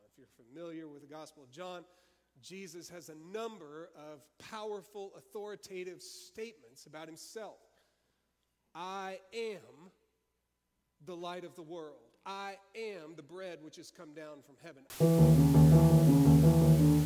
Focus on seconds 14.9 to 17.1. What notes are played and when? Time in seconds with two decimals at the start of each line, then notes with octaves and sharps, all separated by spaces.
15.00 E3
15.18 D#2
15.36 C#3
15.54 D#2
15.72 E3
15.89 D#2
16.07 C#3
16.25 D#2
16.43 E3
16.61 D#2
16.79 D3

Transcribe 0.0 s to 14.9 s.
If you're familiar with the Gospel of John, Jesus has a number of powerful, authoritative statements about himself. I am the light of the world. I am the bread which has come down from heaven.